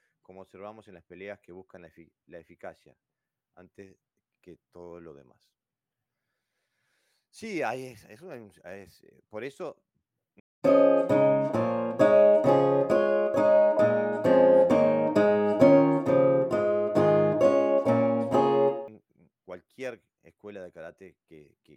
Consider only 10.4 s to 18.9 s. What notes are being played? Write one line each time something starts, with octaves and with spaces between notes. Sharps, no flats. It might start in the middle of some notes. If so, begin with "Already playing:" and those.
F3 C#4 G#4 D#5
C#3 G#3 D#4
A#2 F3 A#3 F4 C#5
G#3 D#4 C#5
C#3 F3 C#4 F4 G#4
G#3 F4 C#5
G#3 D#4 G#4 C#5
A#2 G#3 D#4
F2 F3 G#3 C#4
G#2 D#3 A#3 D#4 C#5
G#2 G#3 D#4
D#3 C#4 F4 A#4 C#5
D#2 C#3 F3
G#2 G#3 F4
G#2 D#3 G#3 F4 G#4
G#3 C#4 F4 C#5
A#2 A#3 C#4 A#4
C#3 A#3 F4 G#4 C#5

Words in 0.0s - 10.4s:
como observamos en las peleas que buscan la, eficacia, antes que todo lo demás. Sí, hay, es, por eso